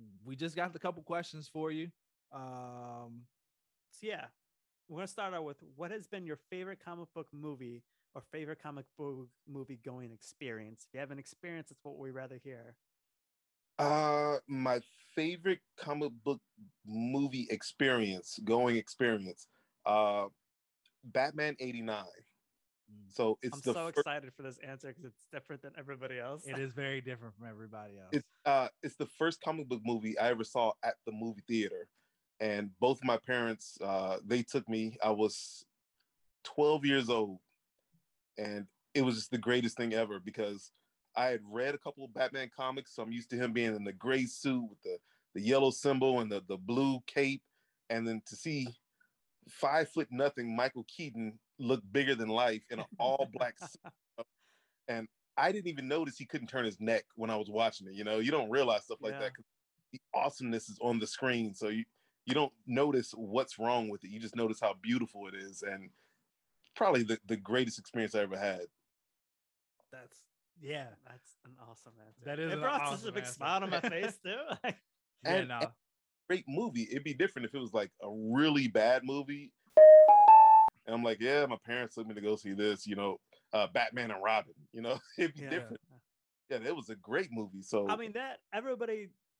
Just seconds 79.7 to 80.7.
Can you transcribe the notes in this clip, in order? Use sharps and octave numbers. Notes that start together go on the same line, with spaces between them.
D#5
G#5
A5